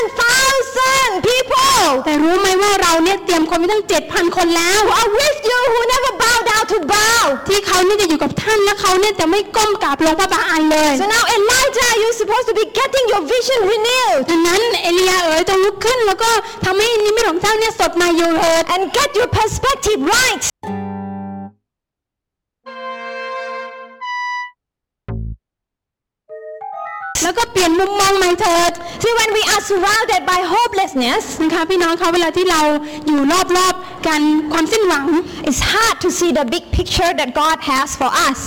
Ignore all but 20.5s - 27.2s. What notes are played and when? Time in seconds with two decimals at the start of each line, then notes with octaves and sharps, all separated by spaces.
20.63 G2 G3 B3 G#4 A5
22.67 A#3 C5
24.02 B5
25.08 A1
26.29 A4 D#5
26.61 G5 G#5
26.73 E5 F5 G5 G#5 D#6
26.85 E6 A#6 B6
27.01 G5 E6 F#6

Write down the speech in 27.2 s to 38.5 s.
แล้วก็เปลี่ยนมุมมองใหม่เถิด See, when we are surrounded by hopelessness, นะคะพี่น้องคะเวลาที่เรา อยู่รอบๆกันความสิ้นหวัง it's hard to see the big picture that God has for us.